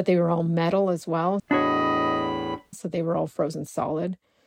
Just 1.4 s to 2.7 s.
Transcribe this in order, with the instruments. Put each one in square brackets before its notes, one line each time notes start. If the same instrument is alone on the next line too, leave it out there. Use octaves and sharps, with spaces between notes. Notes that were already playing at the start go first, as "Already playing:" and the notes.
[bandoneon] E2 A2 B5 [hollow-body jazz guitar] D4 F#4 C#5 [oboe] D#5